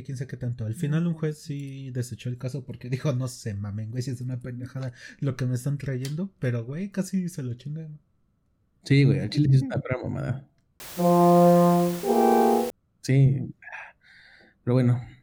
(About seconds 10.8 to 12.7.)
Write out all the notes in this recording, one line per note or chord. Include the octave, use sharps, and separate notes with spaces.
F3
A3 A#3 F4 G4 G#4 B4